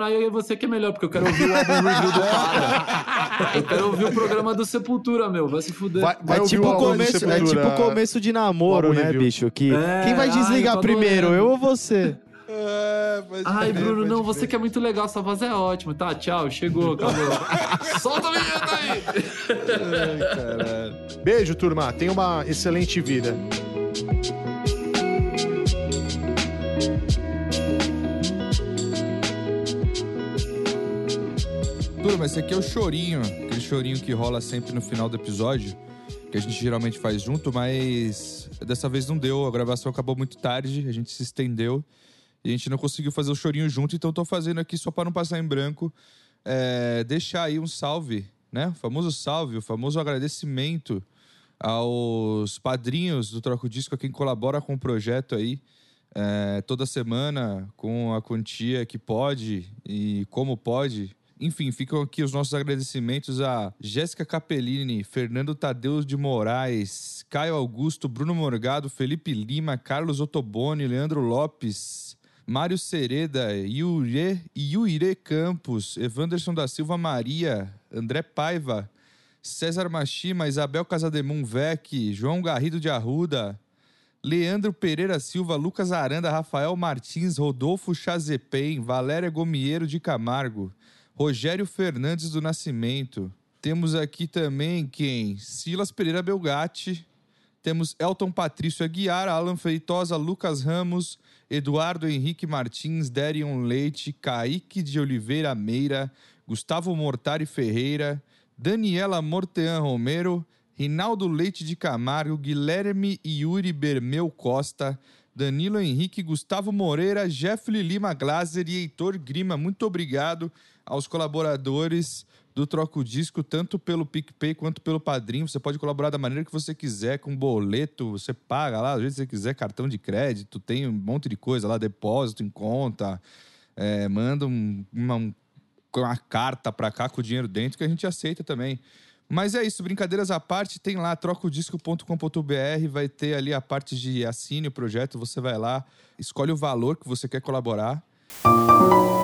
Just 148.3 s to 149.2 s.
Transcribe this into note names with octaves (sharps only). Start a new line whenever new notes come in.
A#2 D6
D6
F#3
B5